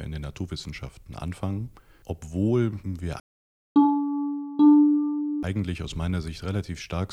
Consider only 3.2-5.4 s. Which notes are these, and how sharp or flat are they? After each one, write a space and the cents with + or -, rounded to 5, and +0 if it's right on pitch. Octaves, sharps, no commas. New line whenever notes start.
D4 -40
D4 +10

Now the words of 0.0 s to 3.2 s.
in den Naturwissenschaften anfangen, obwohl wir